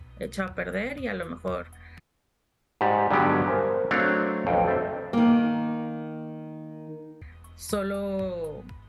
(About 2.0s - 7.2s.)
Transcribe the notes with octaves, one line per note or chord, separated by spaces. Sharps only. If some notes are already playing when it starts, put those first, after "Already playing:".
G#2 G4 D5
G2 D3 F#3 G#3 B3 G4
A#4 C5 G#5 A#5
F#3 A3 C4 D4 C#5 F5
B1 F2 G5
A4 C5 D#5 E5
D#3 A#3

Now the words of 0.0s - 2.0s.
echado a perder y a lo mejor